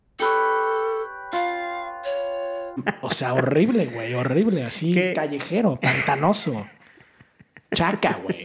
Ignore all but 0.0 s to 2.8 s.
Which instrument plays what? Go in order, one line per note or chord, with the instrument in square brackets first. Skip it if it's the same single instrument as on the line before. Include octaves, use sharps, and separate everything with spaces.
[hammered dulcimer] G4 B4 C#5 [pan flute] A4
[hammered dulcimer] F4 [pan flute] F5
[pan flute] C#5